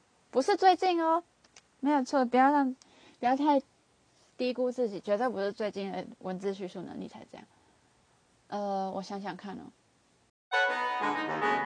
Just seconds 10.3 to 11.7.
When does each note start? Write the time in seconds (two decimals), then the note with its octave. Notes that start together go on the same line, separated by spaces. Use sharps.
10.52 A4 B4 C#5 F#5
10.69 B3 D#4
11.01 A#2 D3 G#3
11.15 D#4
11.27 D#2
11.42 F#2 C#3 G#3 A3 B3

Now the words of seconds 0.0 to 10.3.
不是最近哦，没有错，不要让不要太低估自己，绝对不是最近的文字叙述能力才这样。呃，我想想看哦，